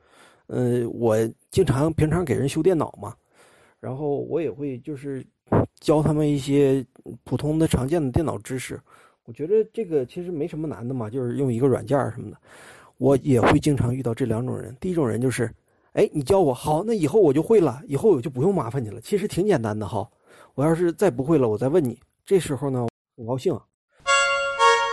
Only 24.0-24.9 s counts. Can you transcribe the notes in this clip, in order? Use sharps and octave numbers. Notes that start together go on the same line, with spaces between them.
C#5 F5
A#4 C#5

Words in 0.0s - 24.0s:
嗯，我经常平常给人修电脑嘛，然后我也会就是教他们一些普通的常见的电脑知识。我觉得这个其实没什么难的嘛，就是用一个软件什么的。我也会经常遇到这两种人。第一种人就是。哎，你教我好，那以后我就会了，以后我就不用麻烦你了。其实挺简单的哈，我要是再不会了，我再问你。这时候呢，很高兴。